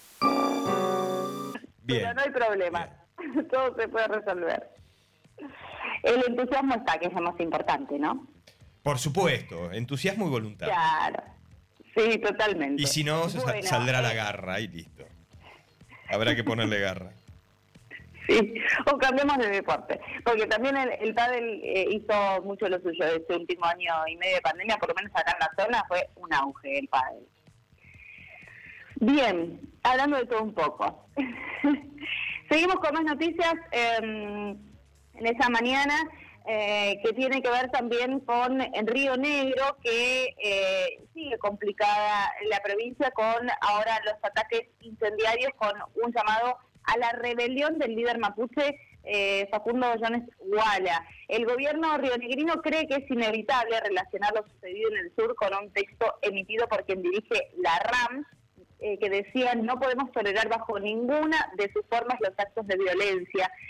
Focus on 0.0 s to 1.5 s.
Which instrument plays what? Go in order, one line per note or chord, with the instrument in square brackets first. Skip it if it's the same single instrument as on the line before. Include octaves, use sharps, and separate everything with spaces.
[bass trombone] B1 [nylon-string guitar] A#3 C#4 D4 [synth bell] D6
[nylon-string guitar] C#3 G3 B3 [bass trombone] F#3